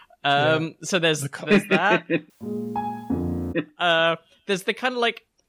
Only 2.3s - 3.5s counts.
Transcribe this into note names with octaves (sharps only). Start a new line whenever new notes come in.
A#2 G#3
G#5
F2 D3 F3 A#3